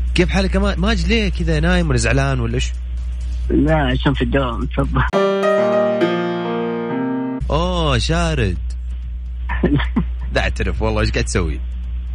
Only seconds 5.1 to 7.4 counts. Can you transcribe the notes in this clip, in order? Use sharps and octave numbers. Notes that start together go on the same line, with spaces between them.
G3 D5
D#5
A#2
D#5
F3
A#3
C3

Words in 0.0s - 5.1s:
كيف حالك يا ما- ماجد ليه كذا نايم ولا زعلان ولا إيش؟ لا عشان في الدوام تفضل